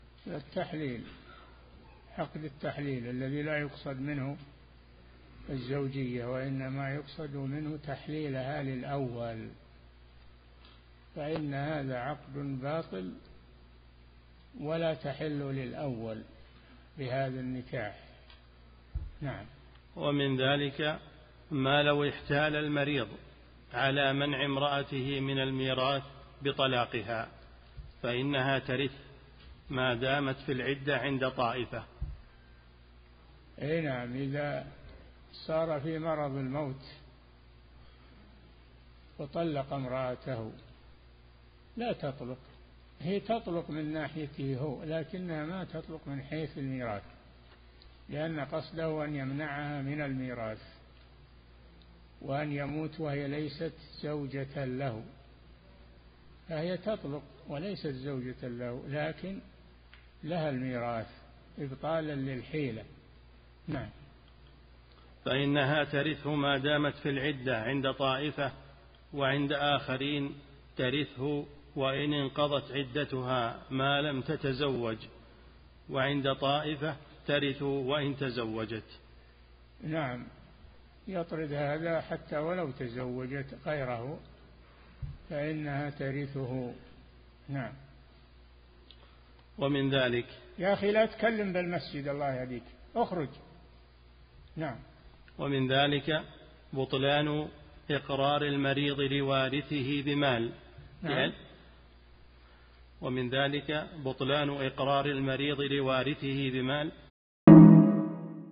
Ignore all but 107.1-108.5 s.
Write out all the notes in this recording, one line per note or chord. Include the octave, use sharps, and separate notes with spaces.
E3 G#3 C#4 D#4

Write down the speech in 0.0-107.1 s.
التحليل عقد التحليل الذي لا يقصد منه الزوجية وإنما يقصد منه تحليلها للأول. فإن هذا عقد باطل ولا تحل للأول بهذا النكاح. نعم. ومن ذلك ما لو احتال المريض على منع امرأته من الميراث بطلاقها فإنها ترث ما دامت في العدة عند طائفة. أي نعم إذا صار في مرض الموت وطلق امرأته لا تطلق. هي تطلق من ناحيته هو لكنها ما تطلق من حيث الميراث لأن قصده أن يمنعها من الميراث. وأن يموت وهي ليست زوجة له. فهي تطلق وليست زوجة له لكن لها الميراث إبطالا للحيلة. نعم. فإنها ترثه ما دامت في العدة عند طائفة وعند آخرين ترثه وإن انقضت عدتها ما لم تتزوج وعند طائفة ترث وإن تزوجت. نعم. يطرد هذا حتى ولو تزوجت غيره فإنها ترثه. نعم. ومن ذلك يا أخي لا تكلم بالمسجد الله يهديك. اخرج. نعم. ومن ذلك بطلان إقرار المريض لوارثه بمال. نعم. يعني ومن ذلك بطلان إقرار المريض لوارثه بمال